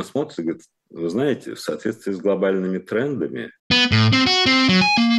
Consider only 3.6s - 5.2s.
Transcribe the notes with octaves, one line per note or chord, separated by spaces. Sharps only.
B3
A2
C4
F#4
C4
F#3
G#5
A#3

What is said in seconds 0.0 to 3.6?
смотрит и говорит, вы знаете, в соответствии с глобальными трендами,